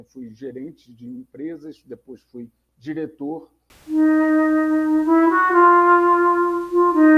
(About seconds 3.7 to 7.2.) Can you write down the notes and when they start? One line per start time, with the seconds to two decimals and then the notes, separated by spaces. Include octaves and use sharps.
3.87 D#4
5.05 E4
5.29 F#4
5.52 F4
6.70 F4
6.94 D#4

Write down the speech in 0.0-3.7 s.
Fui gerente de empresas, depois fui diretor